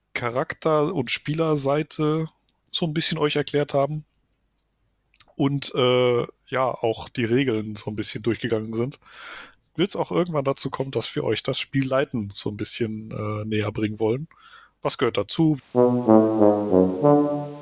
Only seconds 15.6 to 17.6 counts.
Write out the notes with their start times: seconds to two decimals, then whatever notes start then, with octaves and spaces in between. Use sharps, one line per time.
15.75 B2
16.07 A2
16.38 G#2
16.71 F#2
17.02 D3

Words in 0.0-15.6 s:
Charakter- und Spielerseite so ein bisschen euch erklärt haben und äh, ja auch die Regeln so ein bisschen durchgegangen sind, wird es auch irgendwann dazu kommen, dass wir euch das Spiel leiten so ein bisschen äh, näher bringen wollen. Was gehört dazu?